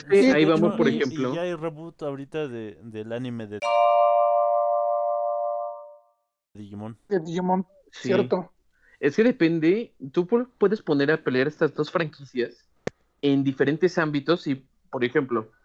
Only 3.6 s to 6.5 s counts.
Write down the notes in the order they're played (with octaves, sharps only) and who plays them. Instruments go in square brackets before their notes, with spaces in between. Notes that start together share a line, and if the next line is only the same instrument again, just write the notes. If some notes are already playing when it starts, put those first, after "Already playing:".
[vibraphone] D5 F5 A#5 C6 D6